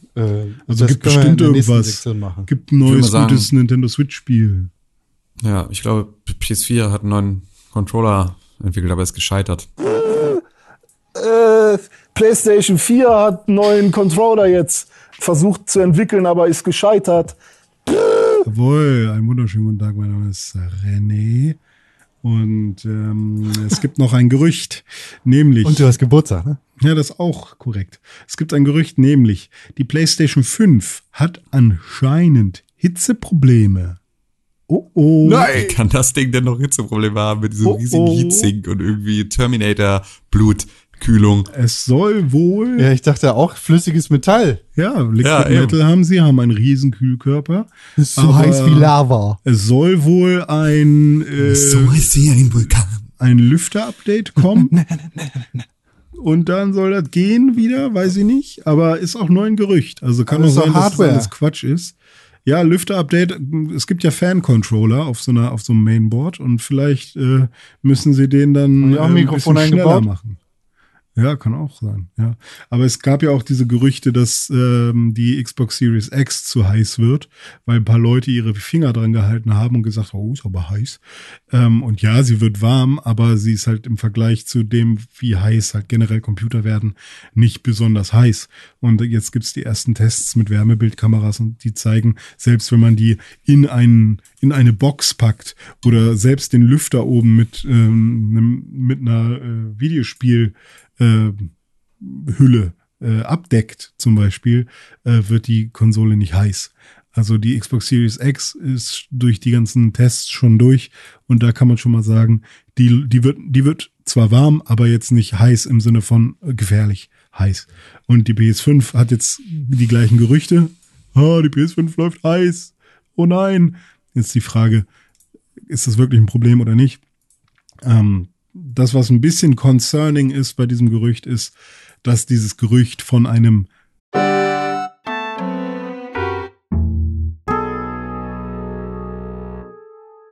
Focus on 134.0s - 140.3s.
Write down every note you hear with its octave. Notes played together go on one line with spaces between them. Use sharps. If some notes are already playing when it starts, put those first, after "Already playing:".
D3 G3 G4 D5 F#5 E6
A3 B3 A5
F#3 B3 C4
F#2 F#4 G4 A#4 B4
D#1 E2 E3 A3
B1 B3 G#4 A4